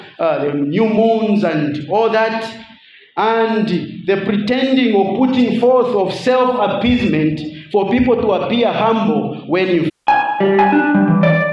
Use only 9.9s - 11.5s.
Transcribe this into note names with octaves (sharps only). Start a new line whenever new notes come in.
G#5
G3
G#5
D4
G3
E3
D5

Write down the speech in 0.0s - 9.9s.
uh, the new moons and all that, and the pretending or putting forth of self appeasement for people to appear humble when in